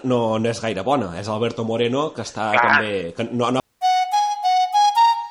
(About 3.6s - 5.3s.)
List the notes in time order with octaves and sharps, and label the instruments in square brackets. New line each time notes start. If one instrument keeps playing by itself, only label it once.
[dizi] F#5
G#5
F#5
G#5
A#5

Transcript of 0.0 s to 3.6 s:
no, no és gaire bona. És Alberto Moreno, que està Clar. també... que no, no